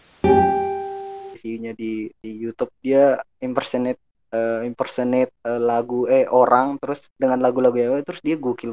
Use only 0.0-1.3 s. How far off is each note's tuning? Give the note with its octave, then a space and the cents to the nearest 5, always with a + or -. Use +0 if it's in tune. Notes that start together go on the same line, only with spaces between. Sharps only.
G4 +0 G#5 +0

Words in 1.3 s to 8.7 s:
view-nya di di YouTube dia impersonate eh, impersonate eh, lagu eh orang terus dengan lagu-lagu yang terus dia gokil